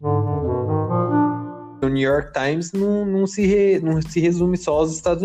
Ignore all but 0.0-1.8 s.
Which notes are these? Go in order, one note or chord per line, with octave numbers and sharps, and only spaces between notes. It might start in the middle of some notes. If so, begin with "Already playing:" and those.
G#2 D3
D3
F#2
F2
B2
F#2
G#2
D#3
A#2 F3
D4